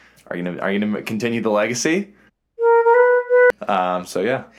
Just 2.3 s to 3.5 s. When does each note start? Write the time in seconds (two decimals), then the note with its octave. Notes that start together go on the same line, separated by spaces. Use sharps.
2.59 A#4
2.84 A#4
2.94 B4
3.29 B4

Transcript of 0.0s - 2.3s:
"Are you gonna Are you gonna continue the legacy?"